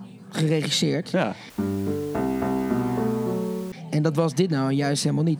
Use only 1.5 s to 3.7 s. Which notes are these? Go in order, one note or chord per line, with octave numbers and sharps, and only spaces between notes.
G2
D3
C2
C2
B2
A3
F#3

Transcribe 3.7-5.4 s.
En dat was dit nou juist helemaal niet.